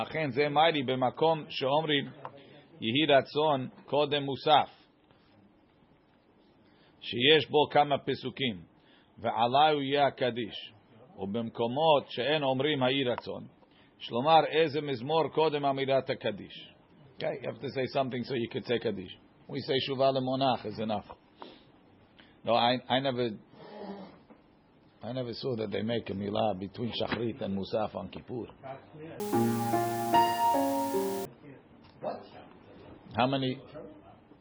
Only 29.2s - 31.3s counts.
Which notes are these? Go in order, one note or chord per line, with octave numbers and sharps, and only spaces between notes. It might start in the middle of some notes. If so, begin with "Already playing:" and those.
Already playing: G#3
A#2
F4
F4 A#5
C#4
G3